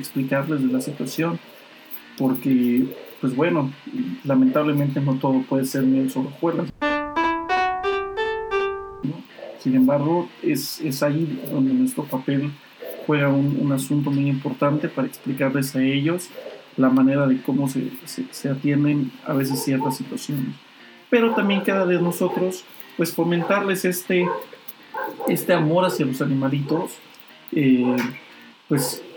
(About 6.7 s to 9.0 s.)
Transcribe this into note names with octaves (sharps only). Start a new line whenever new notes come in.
D4
E4
F#4
G4
A4
G4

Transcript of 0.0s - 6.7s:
explicarles de la situación. Porque, pues bueno, lamentablemente no todo puede ser miel sobre hojuelas,